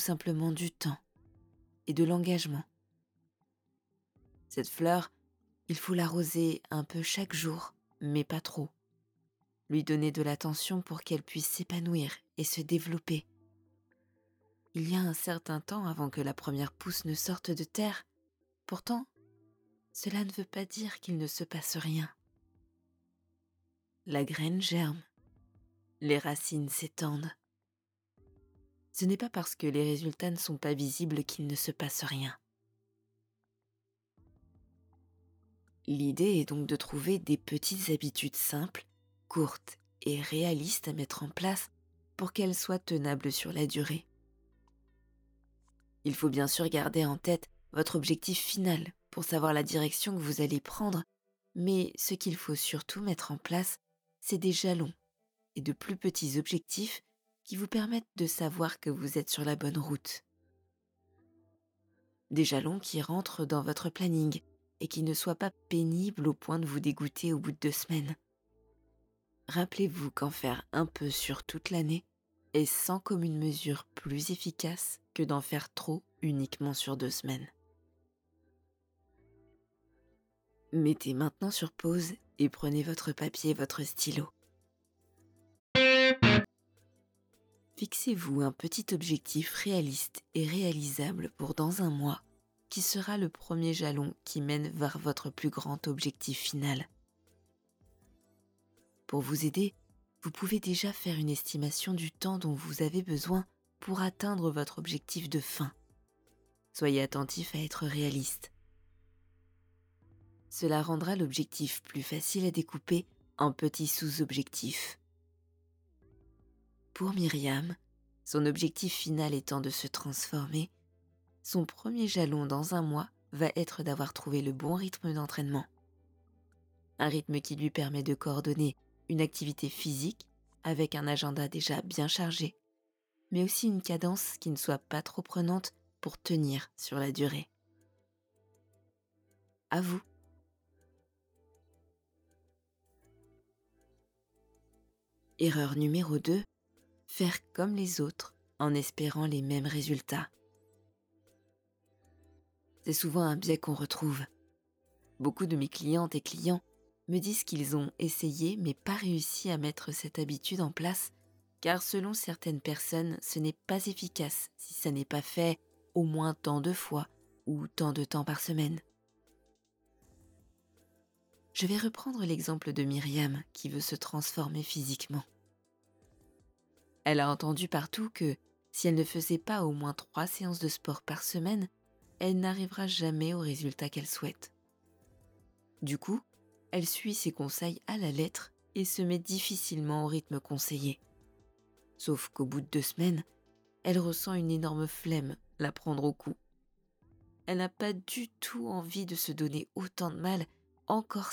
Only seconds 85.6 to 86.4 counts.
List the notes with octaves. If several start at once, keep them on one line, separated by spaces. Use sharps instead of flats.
C4
A#2 G#3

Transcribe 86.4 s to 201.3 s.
Fixez-vous un petit objectif réaliste et réalisable pour dans un mois qui sera le premier jalon qui mène vers votre plus grand objectif final. Pour vous aider, vous pouvez déjà faire une estimation du temps dont vous avez besoin pour atteindre votre objectif de fin. Soyez attentif à être réaliste. Cela rendra l'objectif plus facile à découper en petits sous-objectifs. Pour Myriam, son objectif final étant de se transformer, son premier jalon dans un mois va être d'avoir trouvé le bon rythme d'entraînement. Un rythme qui lui permet de coordonner une activité physique avec un agenda déjà bien chargé, mais aussi une cadence qui ne soit pas trop prenante pour tenir sur la durée. À vous. Erreur numéro 2. Faire comme les autres en espérant les mêmes résultats. C'est souvent un biais qu'on retrouve. Beaucoup de mes clientes et clients me disent qu'ils ont essayé mais pas réussi à mettre cette habitude en place car selon certaines personnes, ce n'est pas efficace si ça n'est pas fait au moins tant de fois ou tant de temps par semaine. Je vais reprendre l'exemple de Myriam qui veut se transformer physiquement. Elle a entendu partout que si elle ne faisait pas au moins trois séances de sport par semaine, elle n'arrivera jamais au résultat qu'elle souhaite. Du coup, elle suit ses conseils à la lettre et se met difficilement au rythme conseillé. Sauf qu'au bout de deux semaines, elle ressent une énorme flemme la prendre au cou. Elle n'a pas du tout envie de se donner autant de mal encore